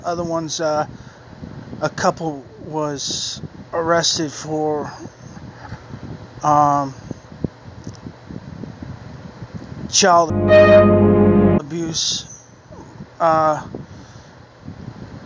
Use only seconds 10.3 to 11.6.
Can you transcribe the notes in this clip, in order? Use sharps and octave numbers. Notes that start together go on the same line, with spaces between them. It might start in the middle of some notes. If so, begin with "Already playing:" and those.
Already playing: G1 G2 F3 G#3
D#5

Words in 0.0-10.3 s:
other ones, uh, a couple was arrested for um, child